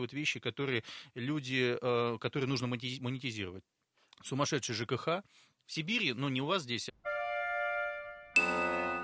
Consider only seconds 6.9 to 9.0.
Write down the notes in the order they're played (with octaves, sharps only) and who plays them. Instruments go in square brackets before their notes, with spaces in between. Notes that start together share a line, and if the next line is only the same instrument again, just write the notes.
[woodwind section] D5 F5
[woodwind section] F2 F#3 B3 [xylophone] E7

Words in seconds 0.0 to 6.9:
вот вещи, которые люди, которые нужно монетизировать сумасшедший ЖКХ, в Сибири, ну не у вас здесь,